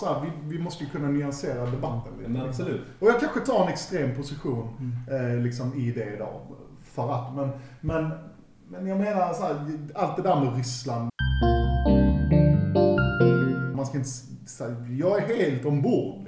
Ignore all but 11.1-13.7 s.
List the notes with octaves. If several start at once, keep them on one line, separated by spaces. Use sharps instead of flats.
C2 G6
A#2 A#3 F4
C2
C3 G3 A#3 D4
D2
D3 F3 D4
G2
G3 D4 F4
C2 F6
C3 F3 A#3 F4
C3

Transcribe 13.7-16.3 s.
man ska inte säga, jag är helt ombord